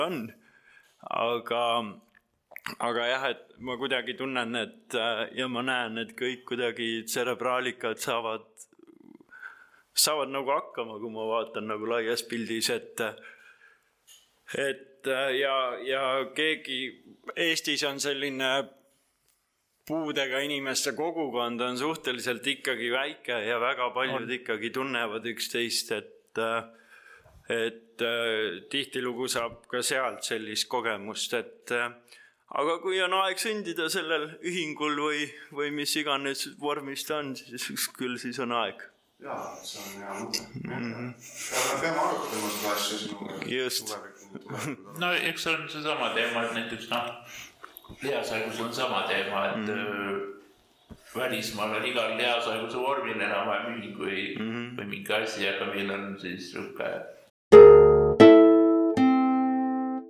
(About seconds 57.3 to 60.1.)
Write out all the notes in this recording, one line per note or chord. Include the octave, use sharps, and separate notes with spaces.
D2 G#4 A#4
E4 A4 E5
C4